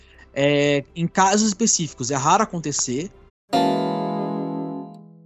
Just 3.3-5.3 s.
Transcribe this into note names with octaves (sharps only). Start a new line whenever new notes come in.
E3 G#3 A#3 C#4 F#4 A5